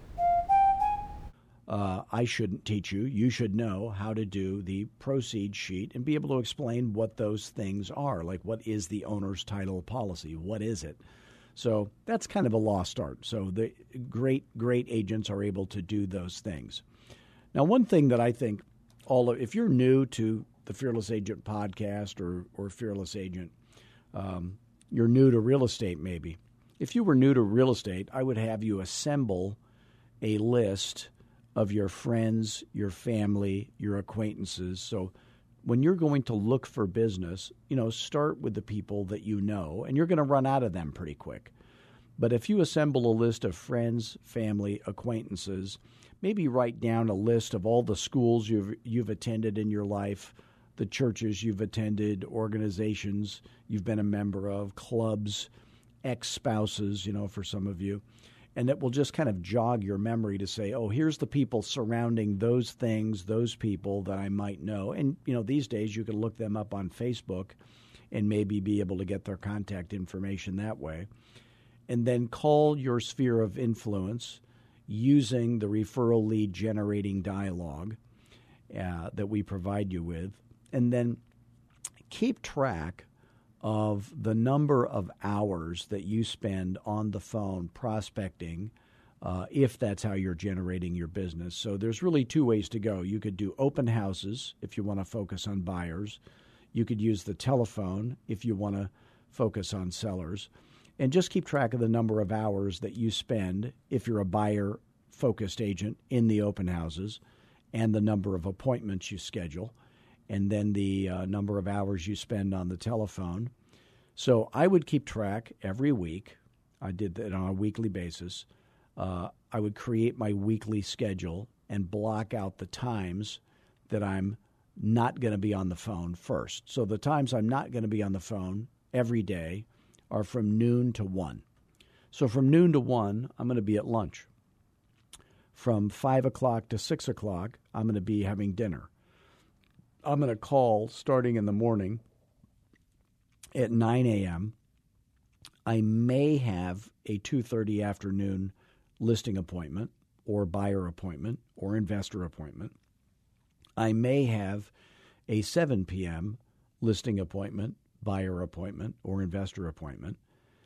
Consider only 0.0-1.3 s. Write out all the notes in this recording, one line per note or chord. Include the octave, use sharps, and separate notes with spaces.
F5
G5
G#5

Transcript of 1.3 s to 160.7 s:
Uh, I shouldn't teach you. You should know how to do the proceed sheet and be able to explain what those things are. Like, what is the owner's title policy? What is it? So that's kind of a lost art. So the great, great agents are able to do those things. Now, one thing that I think all of, if you're new to the Fearless Agent podcast or or Fearless Agent, um, you're new to real estate maybe. If you were new to real estate, I would have you assemble a list of your friends, your family, your acquaintances. So when you're going to look for business, you know, start with the people that you know, and you're going to run out of them pretty quick. But if you assemble a list of friends, family, acquaintances, maybe write down a list of all the schools you've you've attended in your life, the churches you've attended, organizations you've been a member of, clubs, ex-spouses, you know, for some of you. And it will just kind of jog your memory to say, oh, here's the people surrounding those things, those people that I might know. And, you know, these days you can look them up on Facebook and maybe be able to get their contact information that way and then call your sphere of influence using the referral lead generating dialogue uh, that we provide you with, and then keep track of the number of hours that you spend on the phone prospecting. Uh, if that's how you're generating your business. So there's really two ways to go. You could do open houses if you want to focus on buyers. You could use the telephone if you want to focus on sellers and just keep track of the number of hours that you spend if you're a buyer focused agent in the open houses and the number of appointments you schedule and then the uh, number of hours you spend on the telephone. So I would keep track every week. I did that on a weekly basis. Uh, I would create my weekly schedule and block out the times that I'm not going to be on the phone first. So the times I'm not going to be on the phone every day are from noon to 1. So from noon to 1, I'm going to be at lunch. From 5 o'clock to 6 o'clock, I'm going to be having dinner. I'm going to call starting in the morning at 9 a.m. I may have a 2:30 afternoon listing appointment or buyer appointment or investor appointment. I may have a 7 p.m. listing appointment buyer appointment or investor appointment.